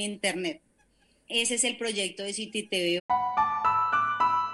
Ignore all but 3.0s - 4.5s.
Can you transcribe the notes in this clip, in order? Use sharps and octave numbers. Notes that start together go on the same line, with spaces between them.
F#5 B5
A5 D6
B5 E6
D6 F#6
B5 E6